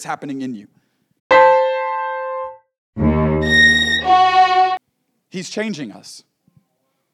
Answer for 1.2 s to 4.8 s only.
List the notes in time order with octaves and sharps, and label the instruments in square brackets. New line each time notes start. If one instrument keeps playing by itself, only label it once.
[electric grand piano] C5 A5 C6 G6 B6
[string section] D#2
A#6
F#4